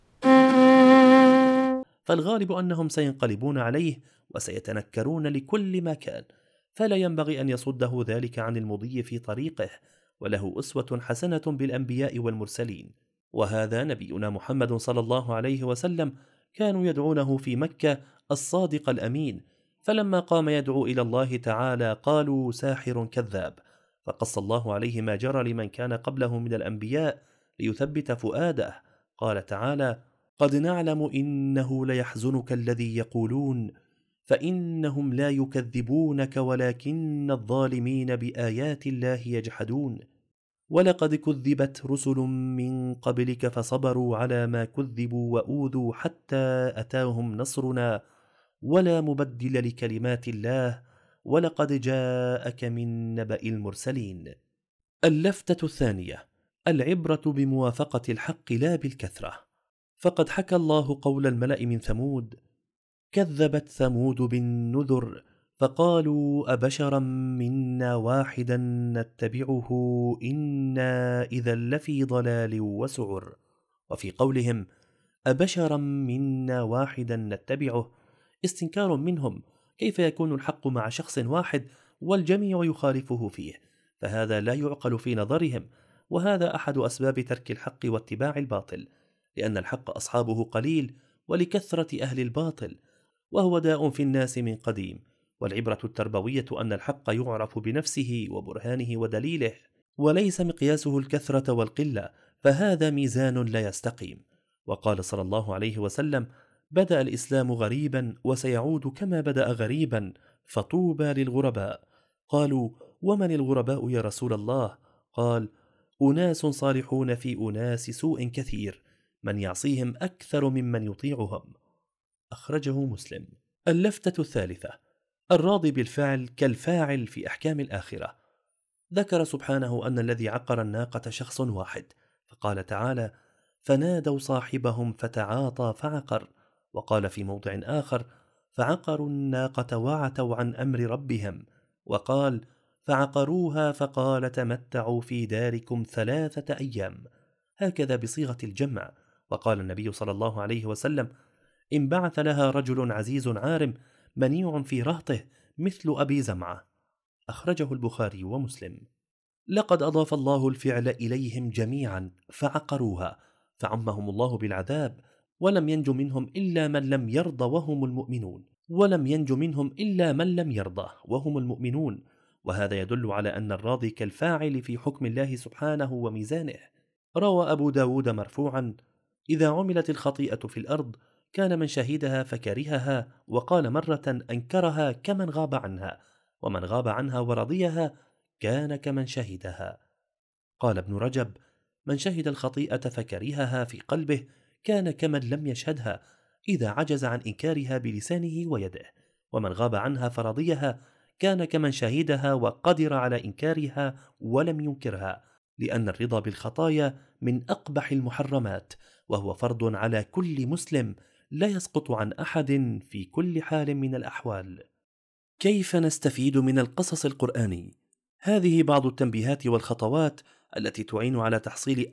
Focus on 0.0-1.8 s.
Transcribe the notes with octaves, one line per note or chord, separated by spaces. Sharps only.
C4
C4